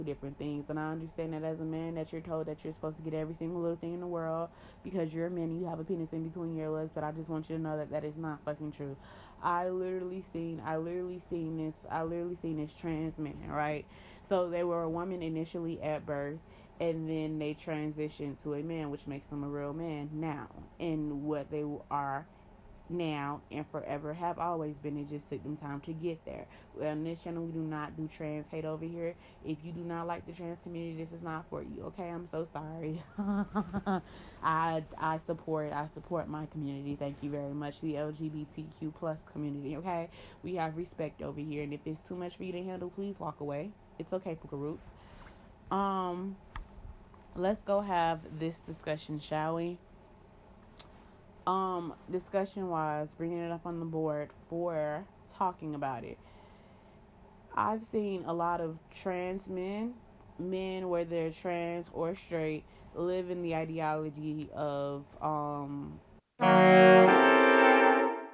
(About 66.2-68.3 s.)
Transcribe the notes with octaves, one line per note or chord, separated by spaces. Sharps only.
D#3 F#3 A#3
C4 C#4 E4 G4 A4 A#4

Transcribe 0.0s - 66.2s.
different things. And I understand that as a man that you're told that you're supposed to get every single little thing in the world because you're a man and you have a penis in between your legs. But I just want you to know that that is not fucking true. I literally seen, I literally seen this, I literally seen this trans man, right? So they were a woman initially at birth and then they transitioned to a man, which makes them a real man now. And what they are now and forever have always been. It just took them time to get there. Well, on this channel, we do not do trans hate over here. If you do not like the trans community, this is not for you. Okay, I'm so sorry. I I support I support my community. Thank you very much. The LGBTQ plus community. Okay, we have respect over here, and if it's too much for you to handle, please walk away. It's okay, Puka Roots. Um, let's go have this discussion, shall we? Um discussion wise bringing it up on the board for talking about it. I've seen a lot of trans men men whether they're trans or straight live in the ideology of um